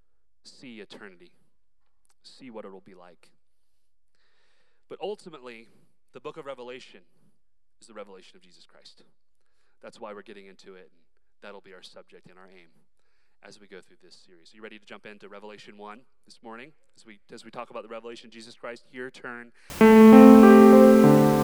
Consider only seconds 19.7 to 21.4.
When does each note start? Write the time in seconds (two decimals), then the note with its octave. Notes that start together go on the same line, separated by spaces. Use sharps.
19.81 A3
20.13 C4
20.43 G4
20.73 C5
21.04 D3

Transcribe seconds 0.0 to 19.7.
see eternity? See what it'll be like. But ultimately, the book of Revelation is the revelation of Jesus Christ. That's why we're getting into it, and that'll be our subject and our aim as we go through this series. Are you ready to jump into Revelation 1 this morning? As we as we talk about the revelation of Jesus Christ, here turn